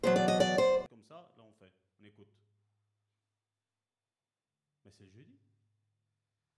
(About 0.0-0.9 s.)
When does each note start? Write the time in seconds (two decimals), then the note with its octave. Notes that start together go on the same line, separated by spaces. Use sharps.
0.03 E2 B2 F#3 C5
0.16 D5
0.28 D#5
0.40 D5
0.58 C5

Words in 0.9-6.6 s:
comme ça, là on fait, on écoute. Mais c'est le jeudi.